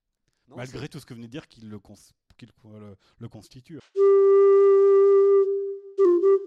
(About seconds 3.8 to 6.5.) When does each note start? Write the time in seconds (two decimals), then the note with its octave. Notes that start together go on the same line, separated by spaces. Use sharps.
3.97 G4
5.98 G4
6.05 F4
6.22 G4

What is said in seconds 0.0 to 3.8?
Malgré tout ce que vous venez de dire qu'il le, le, constitue.